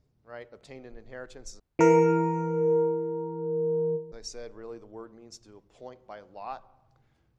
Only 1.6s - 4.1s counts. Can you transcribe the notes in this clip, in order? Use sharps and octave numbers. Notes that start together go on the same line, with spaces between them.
E3 A#4